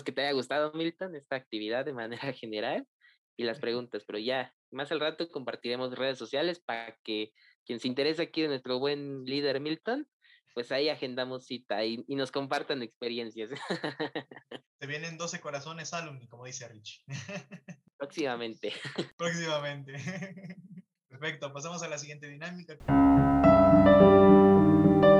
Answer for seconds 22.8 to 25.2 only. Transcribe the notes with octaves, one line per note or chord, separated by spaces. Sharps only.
C#2
C#2
G2 E5
G2
D5
G3
G2
D#3
G3
D5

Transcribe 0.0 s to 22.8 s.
que te haya gustado, Milton, esta actividad de manera general y las preguntas, pero ya, más al rato compartiremos redes sociales para que quien se interese aquí de nuestro buen líder Milton, pues ahí agendamos cita y, y nos compartan experiencias. Te vienen 12 corazones alumni, como dice Richie. Próximamente. Próximamente. Perfecto, pasamos a la siguiente dinámica,